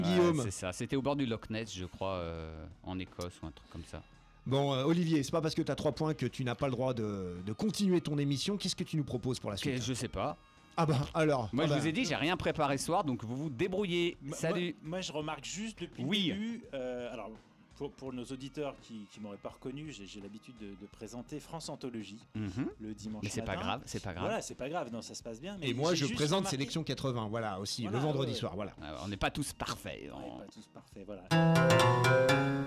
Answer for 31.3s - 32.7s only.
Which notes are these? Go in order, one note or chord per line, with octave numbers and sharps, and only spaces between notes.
E3
C3
A#2
B2
C3
C#3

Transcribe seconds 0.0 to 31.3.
Guillaume. c'est ça. C'était au bord du Loch Ness, je crois, euh, en Écosse ou un truc comme ça. Bon, euh, Olivier, c'est pas parce que tu as 3 points que tu n'as pas le droit de, de continuer ton émission. Qu'est-ce que tu nous proposes pour la suite je sais pas. Ah bah alors. Moi, ah je bah, vous ai dit, j'ai rien préparé ce soir, donc vous vous débrouillez. Salut. Moi, moi, je remarque juste depuis Oui. le début. euh, alors, pour, pour nos auditeurs qui ne m'auraient pas reconnu, j'ai l'habitude de, de présenter France Anthologie Mhm. le dimanche Mais c'est pas grave, c'est pas grave. Voilà, c'est pas grave. Non, ça se passe bien. Mais Et moi, je présente remarqué- Sélection 80, voilà, aussi, Voilà, le vendredi ouais. soir, voilà. Euh, on n'est pas tous parfaits. On n'est pas tous parfaits, voilà.